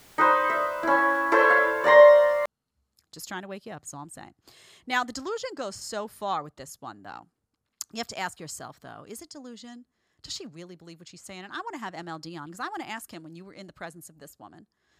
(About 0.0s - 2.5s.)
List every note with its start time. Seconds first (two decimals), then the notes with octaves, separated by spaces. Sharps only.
0.18 D#4 B4 C5
0.50 E5
0.83 C#4 E4
1.32 E4 A4 C5 C#5
1.50 F5
1.84 D5 F5 A#5 C6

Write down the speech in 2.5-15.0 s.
Just trying to wake you up, that's all I'm saying. Now, the delusion goes so far with this one, though. You have to ask yourself, though, is it delusion? Does she really believe what she's saying? And I want to have MLD on because I want to ask him when you were in the presence of this woman.